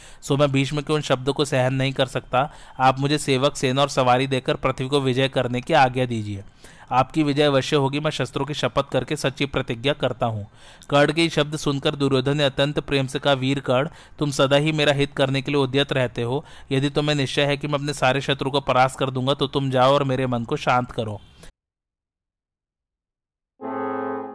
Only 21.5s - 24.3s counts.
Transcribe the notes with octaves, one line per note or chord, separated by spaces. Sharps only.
A2 A3 C4 G#4